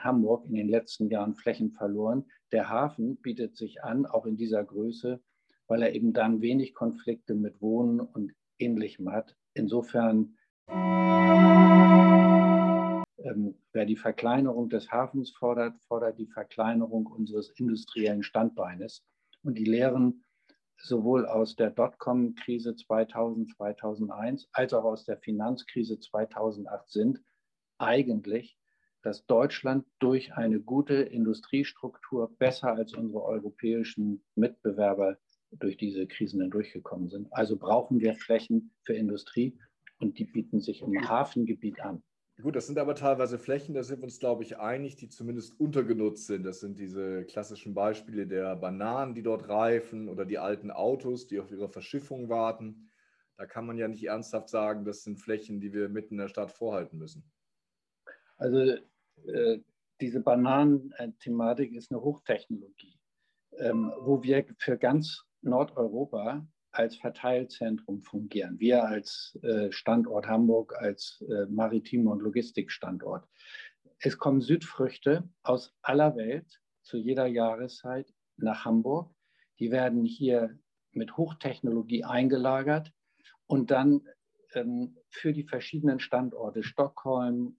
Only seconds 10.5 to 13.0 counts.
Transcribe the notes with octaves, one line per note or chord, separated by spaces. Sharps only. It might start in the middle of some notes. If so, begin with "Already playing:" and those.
F#3 E4